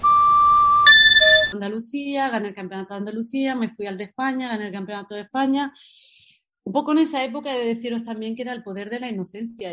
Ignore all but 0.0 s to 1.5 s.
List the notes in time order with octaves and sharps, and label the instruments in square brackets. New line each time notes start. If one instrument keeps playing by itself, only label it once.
[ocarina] D6
[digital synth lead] A6
[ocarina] D#5